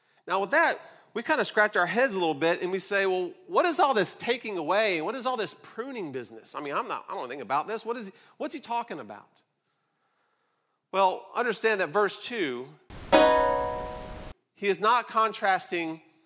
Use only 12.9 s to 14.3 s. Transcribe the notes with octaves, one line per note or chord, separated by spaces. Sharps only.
C#4 D#4 F#4 B4 C#5